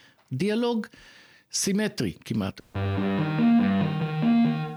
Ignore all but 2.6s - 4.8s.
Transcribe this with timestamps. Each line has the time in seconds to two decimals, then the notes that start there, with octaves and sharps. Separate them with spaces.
2.75 G2
2.97 G2
3.18 D#3
3.39 A#3
3.60 G2
3.81 D#3
4.01 D#3
4.22 A#3
4.45 D#3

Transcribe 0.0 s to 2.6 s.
דיאלוג. סימטרי כמעט,